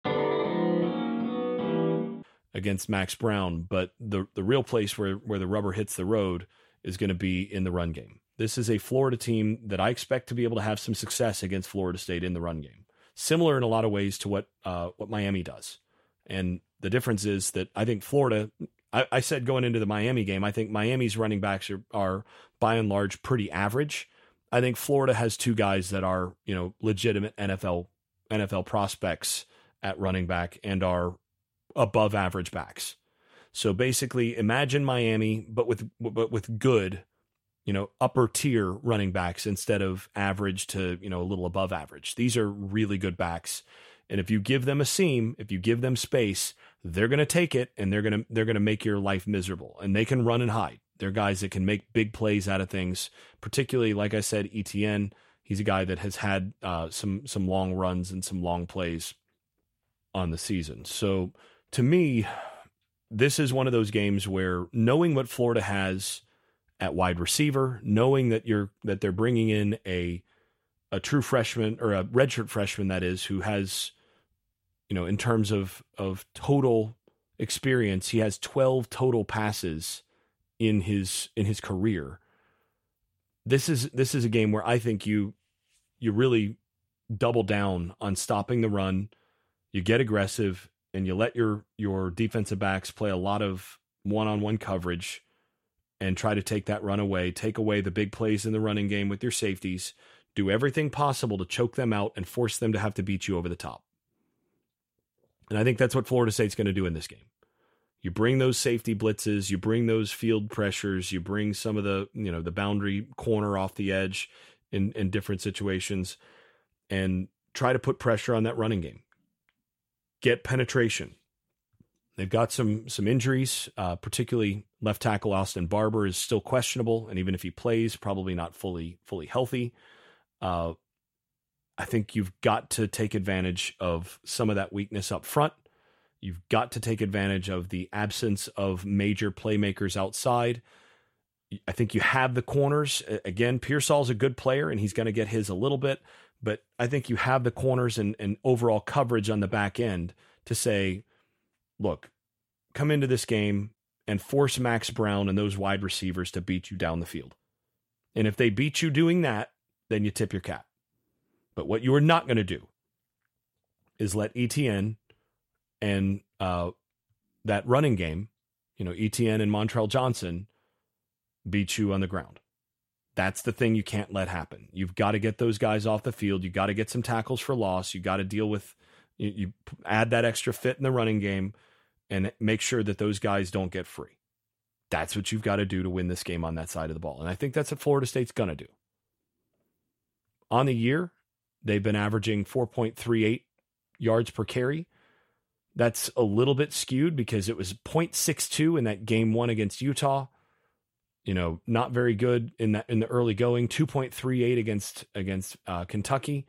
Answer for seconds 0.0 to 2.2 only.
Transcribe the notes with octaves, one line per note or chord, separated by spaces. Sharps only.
D3 G3 B3 D4
D#4
E4
D4
F3 G#3 B3 D#4
F#3 A#3 C#4
F#3 B3
E3 G3 A#3 C#4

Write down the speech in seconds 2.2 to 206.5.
against Max Brown, but the the real place where where the rubber hits the road is going to be in the run game. This is a Florida team that I expect to be able to have some success against Florida State in the run game. Similar in a lot of ways to what uh, what Miami does, and the difference is that I think Florida. I, I said going into the Miami game, I think Miami's running backs are, are by and large pretty average. I think Florida has two guys that are you know legitimate NFL NFL prospects at running back and are above average backs. So basically, imagine Miami, but with but with good, you know, upper tier running backs instead of average to you know a little above average. These are really good backs, and if you give them a seam, if you give them space, they're going to take it and they're going to they're going to make your life miserable. And they can run and hide. They're guys that can make big plays out of things. Particularly, like I said, Etienne, He's a guy that has had uh, some some long runs and some long plays on the season. So to me, this is one of those games where knowing what Florida has at wide receiver, knowing that you're that they're bringing in a a true freshman or a redshirt freshman that is who has you know in terms of of total experience, he has 12 total passes in his in his career. This is this is a game where I think you you really double down on stopping the run. You get aggressive and you let your your defensive backs play a lot of one-on-one coverage and try to take that run away, take away the big plays in the running game with your safeties, do everything possible to choke them out and force them to have to beat you over the top. And I think that's what Florida State's going to do in this game. You bring those safety blitzes, you bring those field pressures, you bring some of the, you know, the boundary corner off the edge in in different situations and try to put pressure on that running game get penetration. They've got some some injuries, uh, particularly left tackle Austin Barber is still questionable, and even if he plays, probably not fully fully healthy. Uh, I think you've got to take advantage of some of that weakness up front. You've got to take advantage of the absence of major playmakers outside. I think you have the corners. Again, Pearsall's a good player and he's going to get his a little bit, but I think you have the corners and, and overall coverage on the back end to say, look, come into this game and force Max Brown and those wide receivers to beat you down the field. And if they beat you doing that, then you tip your cap. But what you are not going to do is let Etienne and uh, that running game, you know, Etienne and Montrell Johnson beat you on the ground. That's the thing you can't let happen. You've got to get those guys off the field. You got to get some tackles for loss. You got to deal with you, you add that extra fit in the running game and make sure that those guys don't get free. That's what you've got to do to win this game on that side of the ball. And I think that's what Florida State's going to do. On the year, they've been averaging 4.38 yards per carry. That's a little bit skewed because it was 0.62 in that game one against Utah you know, not very good in that in the early going. Two point three eight against against uh, Kentucky,